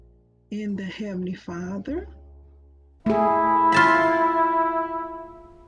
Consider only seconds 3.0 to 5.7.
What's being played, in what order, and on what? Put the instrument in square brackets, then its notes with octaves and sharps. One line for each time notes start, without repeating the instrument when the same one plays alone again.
[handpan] A3 G#4 [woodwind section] E4
[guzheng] F4 A5 B5